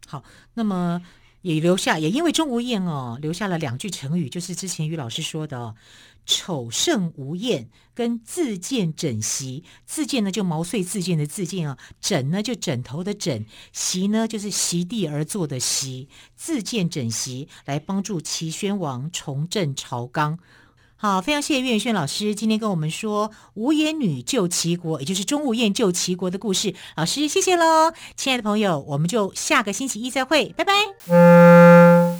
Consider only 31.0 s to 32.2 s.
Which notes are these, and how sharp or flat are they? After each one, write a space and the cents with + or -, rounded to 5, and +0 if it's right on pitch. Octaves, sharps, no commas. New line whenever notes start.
F3 -20